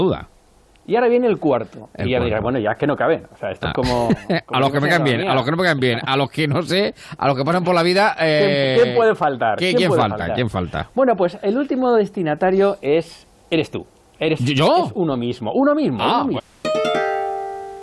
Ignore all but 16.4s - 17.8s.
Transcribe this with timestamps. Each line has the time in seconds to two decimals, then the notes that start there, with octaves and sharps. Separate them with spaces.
16.65 D#5
16.75 A4
16.85 F5
16.95 G4